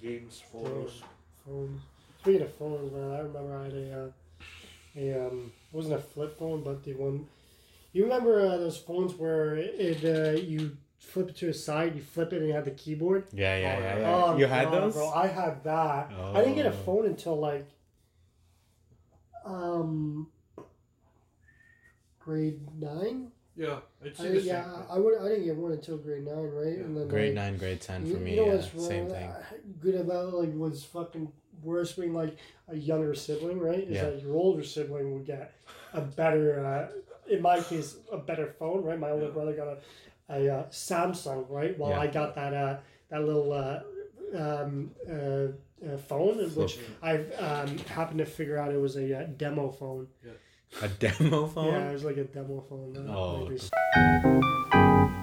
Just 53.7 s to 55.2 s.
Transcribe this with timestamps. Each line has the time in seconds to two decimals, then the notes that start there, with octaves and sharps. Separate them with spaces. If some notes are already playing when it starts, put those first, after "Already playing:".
53.73 E5 F#5
53.92 G1 E2 F#5 G#5 G6 A#6
54.24 C3 D#3 C4
54.42 D6
54.72 G1 F#2 G#4 G5 G#5 B5